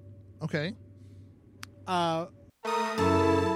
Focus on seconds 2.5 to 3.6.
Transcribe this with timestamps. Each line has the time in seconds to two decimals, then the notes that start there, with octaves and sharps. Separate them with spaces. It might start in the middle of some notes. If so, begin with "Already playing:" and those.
2.65 A3 A#4 D#6
2.98 F#2 C#3 E4 A4 A5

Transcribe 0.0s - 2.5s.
Okay. uh,